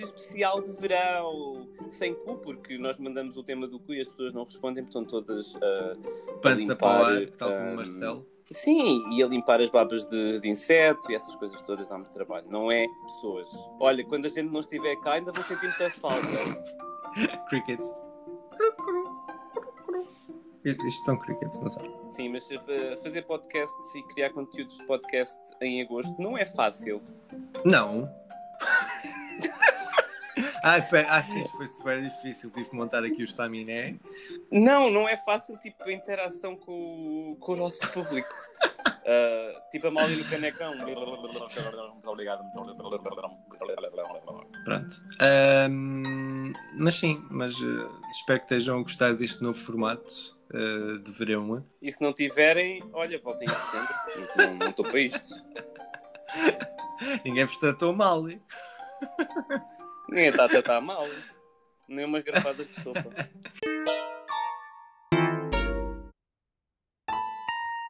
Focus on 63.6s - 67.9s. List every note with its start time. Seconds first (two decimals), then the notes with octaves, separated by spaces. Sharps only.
63.63 D#4 A4
63.86 B4 D#5 E5 A#5 F6
64.28 A5 A#5 C#6 D6 A6
65.12 D#3 E3 C4 E4 F4 A4
65.52 G1 C2 A#4 C#5 A#5 F6
67.08 A5 B5
67.49 A#5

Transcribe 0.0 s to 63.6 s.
especial de verão. Sem cu, porque nós mandamos o tema do cu e as pessoas não respondem, porque estão todas. ah, Pança limpar, para o ar, tal como o Marcelo. Sim, e a limpar as babas de, de inseto e essas coisas todas dá muito trabalho. Não é pessoas. Olha, quando a gente não estiver cá, ainda vão sentir muita falta. Crickets. Isto são crickets, não sei. Sim, mas fazer podcasts e criar conteúdos de podcast em agosto não é fácil. Não. Ah, pera, ah, sim, foi super difícil. Tive que montar aqui o estaminé. Não, não é fácil, tipo, a interação com, o- com o nosso público. Uh, tipo a Molly no canecão. Muito obrigado. Pronto. Ahm, mas sim, mas eh, espero que estejam a gostar deste novo formato eh, de verão. E se não tiverem, olha, voltem a setembro. Não estou para isto. Ninguém vos tratou mal. hein? Ninguém está a tratar mal. Nem umas garrafadas de sopa.